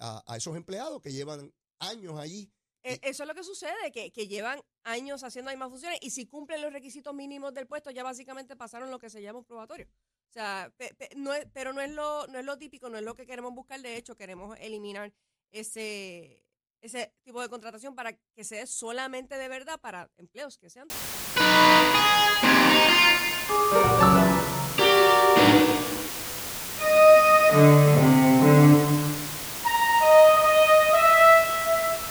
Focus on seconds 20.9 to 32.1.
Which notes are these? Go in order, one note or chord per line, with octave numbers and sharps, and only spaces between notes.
D#4 B4
G#4
D#2 C3
D#4
F4
G#4 D6
G3 A#4
A#2 F#4
C#2 F#3 C#5 A5 E6
E2 B4 E5
A#5
F#4 G4 A#4 D5
D4 D#4 B4
D#5
D3
C3
D3
A#5
D#5
D#5
E5
E5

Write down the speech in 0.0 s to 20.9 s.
a, a esos empleados que llevan años allí. Eh, Eso es lo que sucede, que, que llevan años haciendo las mismas funciones y si cumplen los requisitos mínimos del puesto, ya básicamente pasaron lo que se llama un probatorio. O sea, pe- pe- no es, pero no es, lo, no es lo típico, no es lo que queremos buscar. De hecho, queremos eliminar ese, ese tipo de contratación para que se dé solamente de verdad para empleos que sean